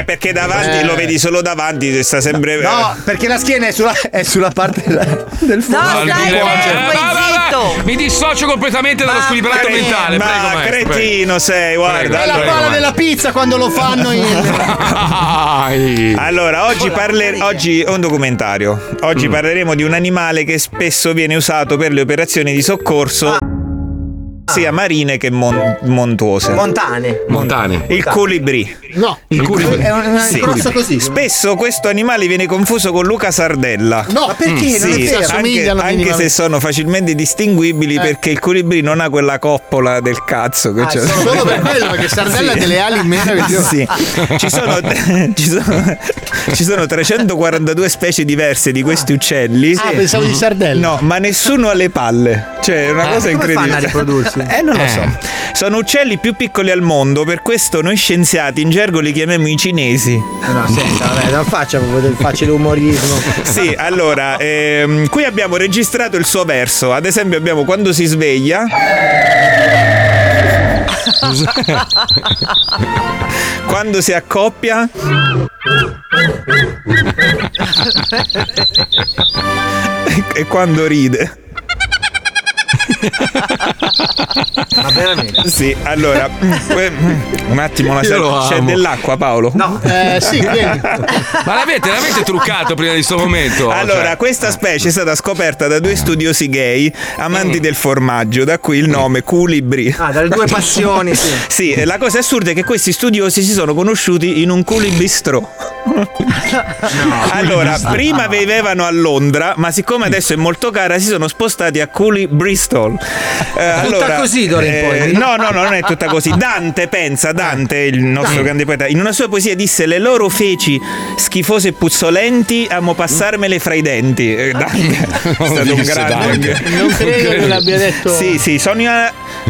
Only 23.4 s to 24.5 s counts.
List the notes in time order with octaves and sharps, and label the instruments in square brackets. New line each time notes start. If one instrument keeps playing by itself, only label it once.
[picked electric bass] F1 D#2 G#2 C#4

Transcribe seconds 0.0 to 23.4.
Eh, perché davanti Eh. lo vedi solo davanti, sta sempre. No, perché la schiena è sulla, è sulla parte del fuoco. No, fermo, Eh. Mi dissocio completamente dallo squilibrato Cre- mentale. ma Prego, maestro. cretino sei, guarda. Prego, È la prego, pala maestro. della pizza quando lo fanno in... Allora, oggi, parle- oggi è un documentario. Oggi Mm. parleremo di un animale che spesso viene usato per le operazioni di soccorso, Ah.